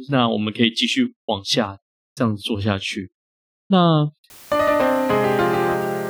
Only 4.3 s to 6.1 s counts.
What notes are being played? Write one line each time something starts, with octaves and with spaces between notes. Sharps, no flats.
D4 D5
D#5
D4 D5
C4 D4 C5
C3 G#3 G#4
G4
F3 F4
G4
G#3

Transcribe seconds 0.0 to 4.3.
那我们可以继续往下这样子做下去。那